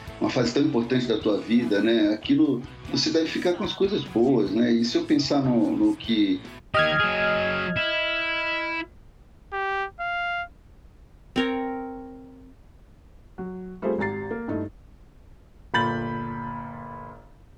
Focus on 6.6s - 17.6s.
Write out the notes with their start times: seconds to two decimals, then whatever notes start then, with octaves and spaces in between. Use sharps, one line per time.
6.74 D#3 G4 D#5 F6 G#6
7.00 F#3 G#4
7.76 E4
9.53 G4
10.00 F5
11.36 C4 A#4 C#5
13.38 F#3
13.82 G3 A3 C4 F4 G#4 C5
13.98 G#1 G4 A#5 A6 C7
14.31 A#3
14.48 G2 A3 D#4 E4
15.74 G1 A#2 B5 G6 A6 F#7